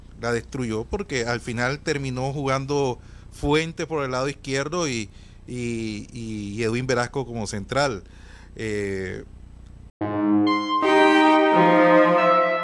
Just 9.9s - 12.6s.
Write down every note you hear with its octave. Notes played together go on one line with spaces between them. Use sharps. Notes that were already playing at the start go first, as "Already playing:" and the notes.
G#2
C6
D#4 G4 G5
F3
E5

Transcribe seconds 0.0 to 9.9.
la destruyó porque al final terminó jugando Fuente por el lado izquierdo y, y, Edwin Velasco como central. Eh,